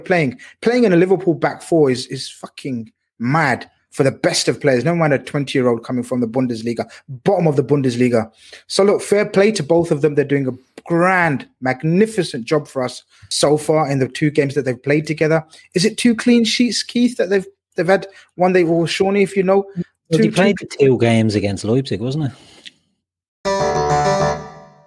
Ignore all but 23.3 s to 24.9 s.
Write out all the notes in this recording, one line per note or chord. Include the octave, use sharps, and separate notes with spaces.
G3
D2
D2
D3
G3
D2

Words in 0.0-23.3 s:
playing. Playing in a Liverpool back four is is fucking mad for the best of players. No matter 20 year old coming from the Bundesliga, bottom of the Bundesliga. So look, fair play to both of them. They're doing a grand, magnificent job for us so far in the two games that they've played together. Is it two clean sheets, Keith, that they've they've had? One they were Shawnee, if you know. Well, he played the two games against Leipzig, wasn't it?